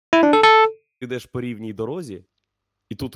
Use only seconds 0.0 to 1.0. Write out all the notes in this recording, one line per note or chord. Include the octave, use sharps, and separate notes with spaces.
E4
D4
A4
A4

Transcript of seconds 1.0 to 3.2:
йдеш по рівній дорозі, і тут